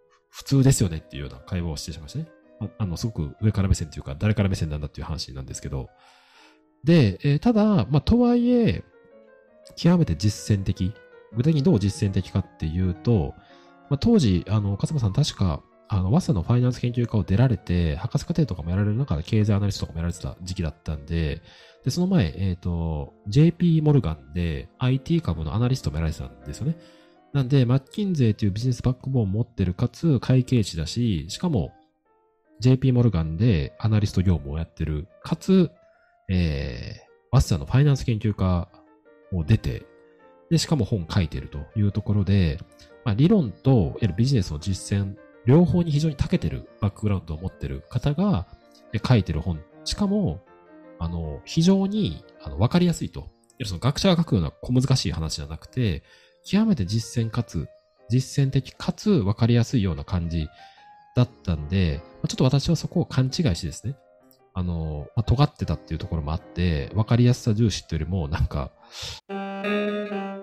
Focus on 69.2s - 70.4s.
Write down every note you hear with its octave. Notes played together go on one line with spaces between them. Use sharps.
G3
G#3
G#3
G#3
G3